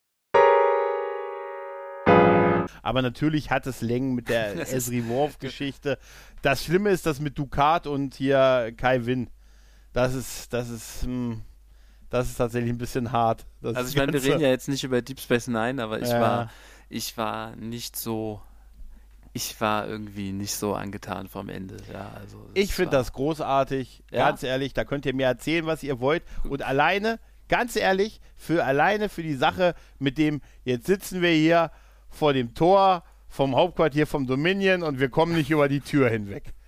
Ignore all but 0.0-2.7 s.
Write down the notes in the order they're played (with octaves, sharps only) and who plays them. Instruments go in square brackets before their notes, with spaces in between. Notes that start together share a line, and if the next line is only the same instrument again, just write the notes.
[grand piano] G4 G#4 A#4 B4 C#5 A#5
A1 G2 F3 G#4 B4 F5